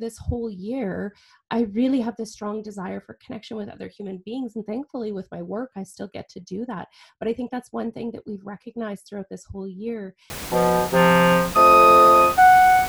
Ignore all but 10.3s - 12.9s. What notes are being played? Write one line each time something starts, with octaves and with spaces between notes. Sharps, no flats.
B2 F3
C3 F3
F2 A3 D#6
F#5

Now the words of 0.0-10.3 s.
this whole year, I really have this strong desire for connection with other human beings. And thankfully, with my work, I still get to do that. But I think that's one thing that we've recognized throughout this whole year